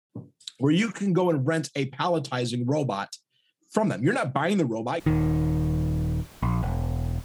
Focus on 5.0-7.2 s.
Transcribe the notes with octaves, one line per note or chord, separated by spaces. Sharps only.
D#1 D#3
A#1
E1